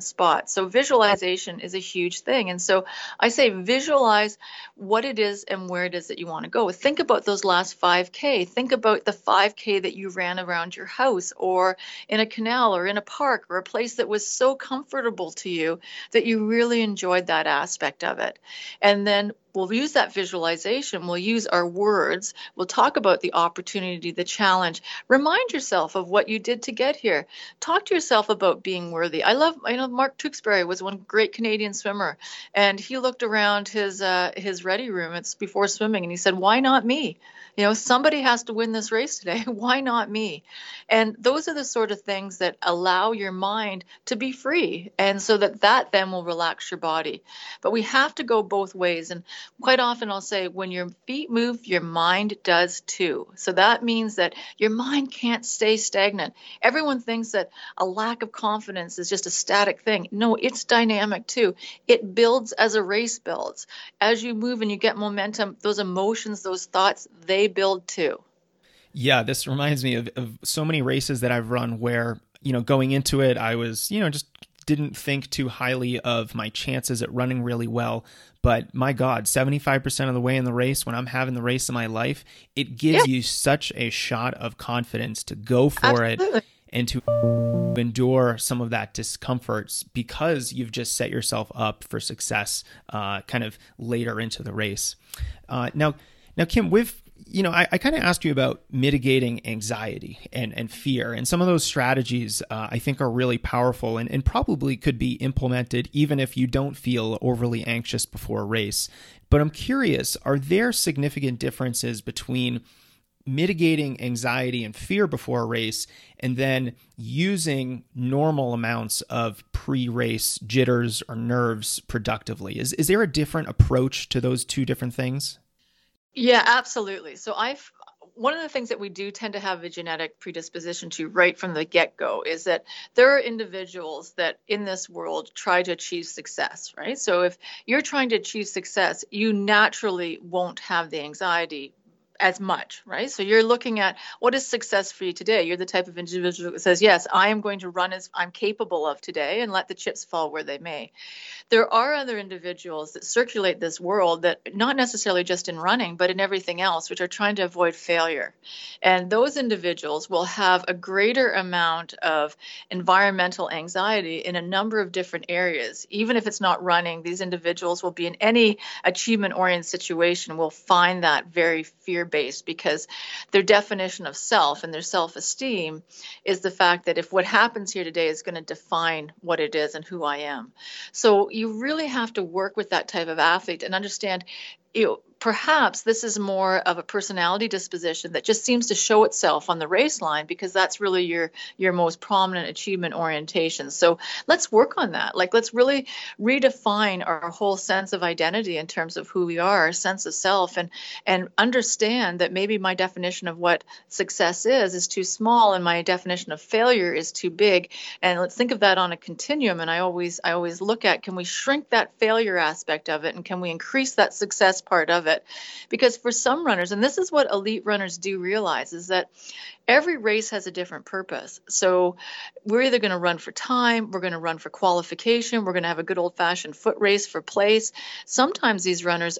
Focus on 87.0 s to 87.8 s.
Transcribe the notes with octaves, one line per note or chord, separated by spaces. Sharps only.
A#2 D5
A#2
A#3
F3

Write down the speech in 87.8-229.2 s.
endure some of that discomfort because you've just set yourself up for success uh, kind of later into the race. Uh, now, now, Kim, with you know, I, I kind of asked you about mitigating anxiety and, and fear, and some of those strategies uh, I think are really powerful and, and probably could be implemented even if you don't feel overly anxious before a race. But I'm curious are there significant differences between mitigating anxiety and fear before a race and then using normal amounts of pre-race jitters or nerves productively is is there a different approach to those two different things yeah, absolutely. So I've one of the things that we do tend to have a genetic predisposition to right from the get go is that there are individuals that in this world try to achieve success, right? So if you're trying to achieve success, you naturally won't have the anxiety as much, right? So you're looking at what is success for you today. You're the type of individual that says, Yes, I am going to run as I'm capable of today and let the chips fall where they may. There are other individuals that circulate this world that not necessarily just in running, but in everything else, which are trying to avoid failure. And those individuals will have a greater amount of environmental anxiety in a number of different areas. Even if it's not running, these individuals will be in any achievement oriented situation, will find that very fear fear based because their definition of self and their self esteem is the fact that if what happens here today is going to define what it is and who I am. So you really have to work with that type of athlete and understand you know, perhaps this is more of a personality disposition that just seems to show itself on the race line because that's really your your most prominent achievement orientation. So let's work on that. Like let's really redefine our whole sense of identity in terms of who we are, our sense of self and and understand that maybe my definition of what success is is too small and my definition of failure is too big. And let's think of that on a continuum and I always I always look at can we shrink that failure aspect of it and can we increase that success part of it? Because for some runners, and this is what elite runners do realize, is that every race has a different purpose. So we're either going to run for time, we're going to run for qualification, we're going to have a good old fashioned foot race for place. Sometimes these runners